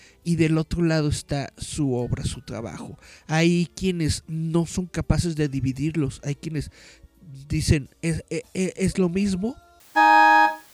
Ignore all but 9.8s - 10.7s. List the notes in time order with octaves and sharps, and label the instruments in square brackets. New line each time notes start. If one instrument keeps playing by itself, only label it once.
[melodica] D#4 G#5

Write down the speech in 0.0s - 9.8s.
y del otro lado está su obra, su trabajo. Hay quienes no son capaces de dividirlos, hay quienes dicen es, e, e, es, lo mismo